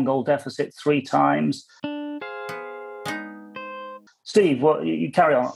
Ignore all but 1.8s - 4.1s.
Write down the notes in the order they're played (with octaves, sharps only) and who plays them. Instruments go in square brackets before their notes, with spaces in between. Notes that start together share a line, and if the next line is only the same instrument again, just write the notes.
[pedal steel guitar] D4
G#4 C5 F5
[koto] B3
G#3 B3 D#4
[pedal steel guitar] C5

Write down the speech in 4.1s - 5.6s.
Steve, what you carry on?